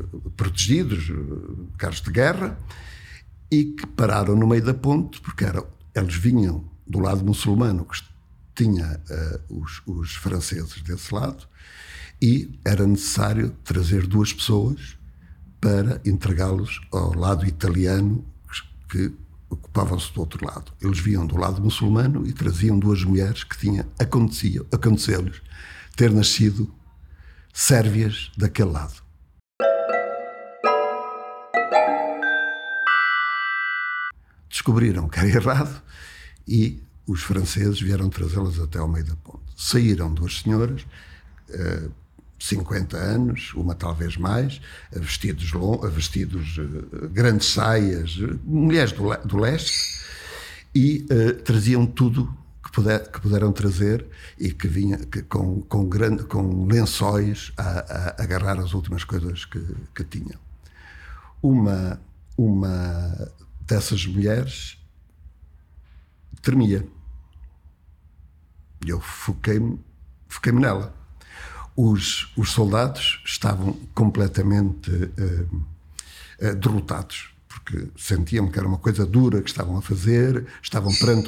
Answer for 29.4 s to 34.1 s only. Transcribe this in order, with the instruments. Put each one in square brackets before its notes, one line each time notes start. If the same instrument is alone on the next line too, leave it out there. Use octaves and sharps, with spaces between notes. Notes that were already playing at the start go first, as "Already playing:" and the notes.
[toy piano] B4 C#5 E5
B4 F5
A4 B4 D5 F#5 B5
A#4 F5
B4 D#5 F#5 G#5 A5
D4
[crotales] G6
D6 E6 F#6 B6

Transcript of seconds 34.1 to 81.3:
Descobriram que era errado e os franceses vieram trazê-las até ao meio da ponte. Saíram duas senhoras, uh, eh, 50 anos, uma talvez mais, vestidos, vestidos uh, grandes saias, mulheres do, do leste, e uh, traziam tudo que, puder, que puderam trazer e que vinha que, com, com, grande, com lençóis a, a, agarrar as últimas coisas que, que tinham. Uma, uma dessas mulheres tremia. E eu foquei-me foquei nela. Os, os soldados estavam completamente uh, uh, derrotados porque sentiam que era uma coisa dura que estavam a fazer, estavam perante